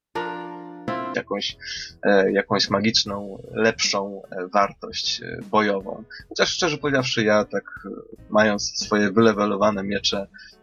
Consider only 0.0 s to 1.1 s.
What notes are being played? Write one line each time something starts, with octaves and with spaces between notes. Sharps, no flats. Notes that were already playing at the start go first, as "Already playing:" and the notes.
F3 D4 A#4
C4 E4 F4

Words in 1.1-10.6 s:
jakąś, e, jakąś magiczną, lepszą e, wartość e, bojową. Chociaż szczerze powiedziawszy, ja tak mając swoje wylewelowane miecze